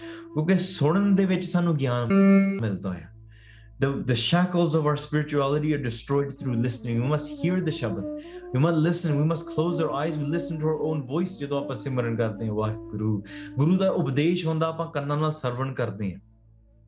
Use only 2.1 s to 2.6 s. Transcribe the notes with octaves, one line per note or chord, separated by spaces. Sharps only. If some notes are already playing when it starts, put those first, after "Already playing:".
Already playing: G3